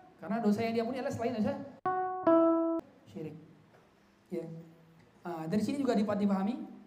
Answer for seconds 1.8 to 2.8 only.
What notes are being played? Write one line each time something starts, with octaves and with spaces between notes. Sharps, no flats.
F#4
E4